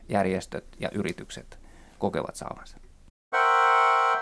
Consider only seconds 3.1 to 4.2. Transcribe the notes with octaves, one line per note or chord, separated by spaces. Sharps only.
A#4 C5 E5 F#5 G5 C#6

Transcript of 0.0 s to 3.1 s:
järjestöt ja yritykset kokevat saavansa.